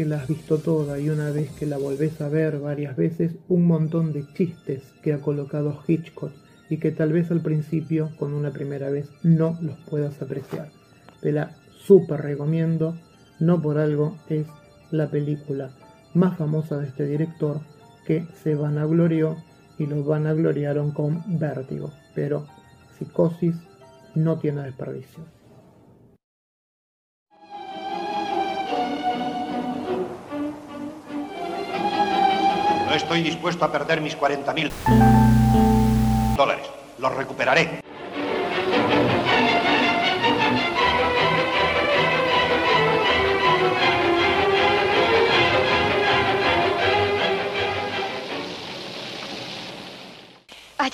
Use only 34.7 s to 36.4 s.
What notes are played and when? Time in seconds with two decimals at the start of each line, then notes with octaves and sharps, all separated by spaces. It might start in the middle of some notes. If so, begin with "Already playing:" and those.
34.86 B1 B2 A3 A5
35.01 G5
35.14 A5
35.54 B1 B2 A3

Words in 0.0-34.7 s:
la has visto toda y una vez que la volvés a ver varias veces, un montón de chistes que ha colocado Hitchcock y que tal vez al principio, con una primera vez, no los puedas apreciar. Te la super recomiendo no por algo es la película más famosa de este director que se vanaglorió y lo vanagloriaron con Vértigo, pero Psicosis no tiene desperdicio. No estoy dispuesto a perder mis 40 mil